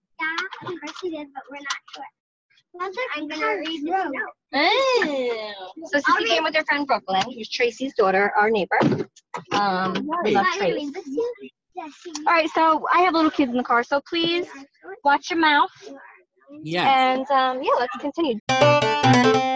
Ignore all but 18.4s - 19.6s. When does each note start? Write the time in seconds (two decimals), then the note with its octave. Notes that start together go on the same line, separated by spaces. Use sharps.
18.49 C4
18.61 B2 D4
18.81 A3 D4
19.03 B2 C4
19.13 B3
19.24 A3 C4
19.34 C4